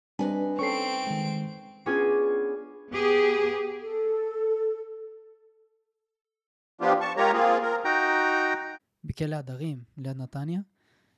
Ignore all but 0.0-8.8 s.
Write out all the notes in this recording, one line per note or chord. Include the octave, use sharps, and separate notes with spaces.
G3 C4 D4 D#4 B4 G#5
C4 C#4 A4 C#6 C7 D7
D#3 G#3
B3 C#4 D4 F4 G#4 G#5
B3 G4 G#4
A4
F3 B3 D4 F4 G4
A5 C#6
G#3 F4 G4 A#4 C#5 A#5
A#3 C4 F4 G#4
A#4
D#4 F#4 G5 A#5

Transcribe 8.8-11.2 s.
בכלא הדרים, ליד נתניה.